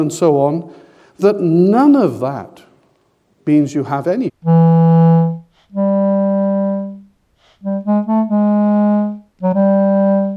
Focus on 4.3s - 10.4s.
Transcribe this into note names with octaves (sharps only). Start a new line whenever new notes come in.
E3
G3
G3
G#3
A3
G#3
F#3
G3